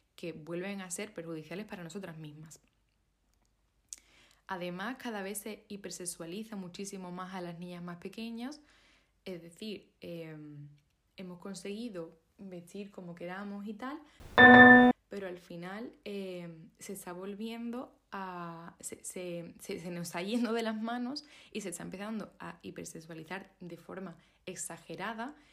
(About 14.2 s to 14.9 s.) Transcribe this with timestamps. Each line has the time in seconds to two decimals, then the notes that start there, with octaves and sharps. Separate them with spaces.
14.38 B3 A6
14.54 A6